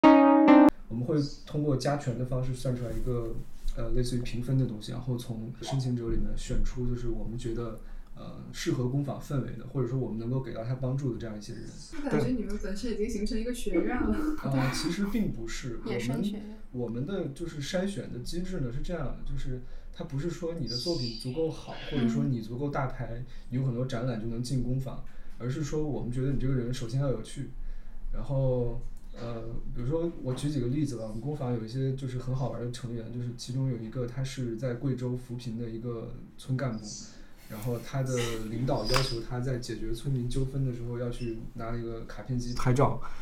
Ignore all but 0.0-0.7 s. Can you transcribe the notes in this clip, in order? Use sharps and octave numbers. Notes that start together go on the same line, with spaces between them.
C#4 D#4
C4 D4